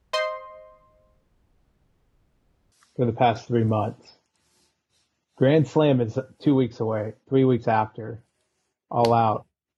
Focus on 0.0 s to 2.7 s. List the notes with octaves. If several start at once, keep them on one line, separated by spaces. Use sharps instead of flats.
C5 D#5 C6